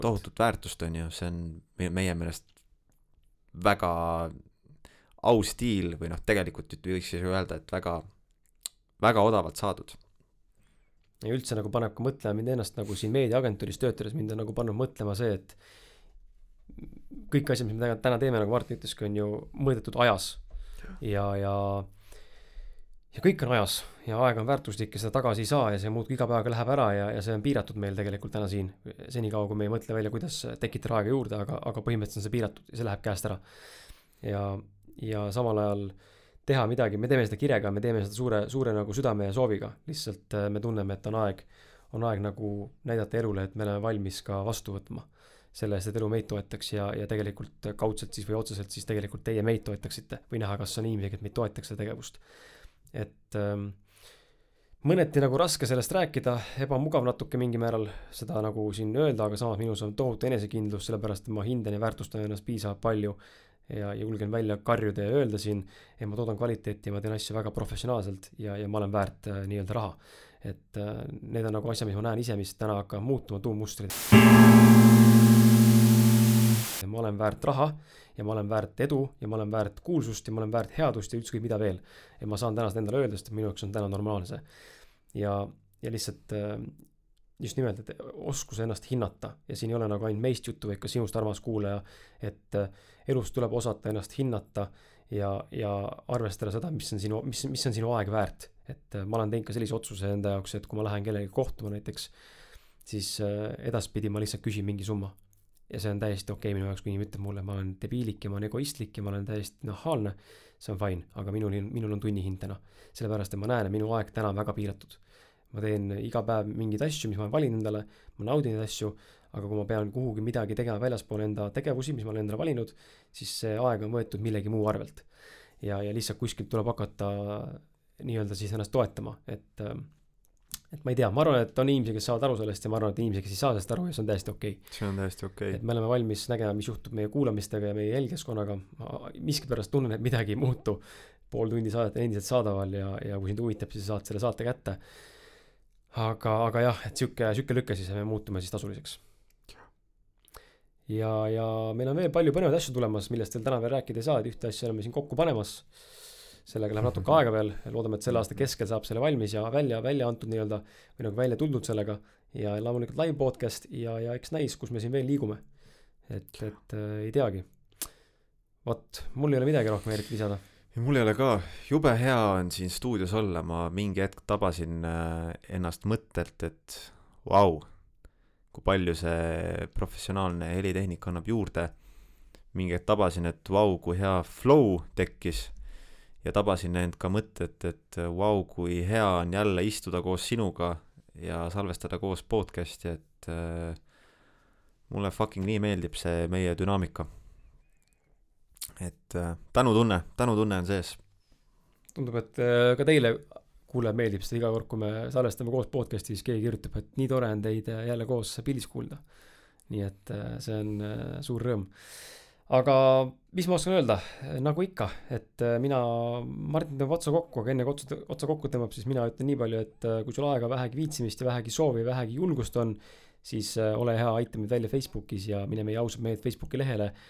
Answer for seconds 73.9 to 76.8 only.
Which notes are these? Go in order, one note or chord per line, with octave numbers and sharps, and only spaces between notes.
A#2 A3 G4 G#4